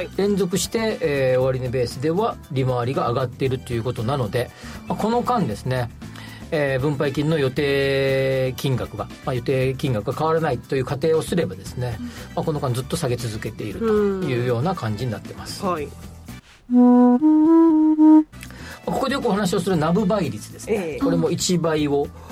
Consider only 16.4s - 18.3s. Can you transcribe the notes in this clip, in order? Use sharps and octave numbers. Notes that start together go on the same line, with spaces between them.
B3
D#4
E4
D#4
D#4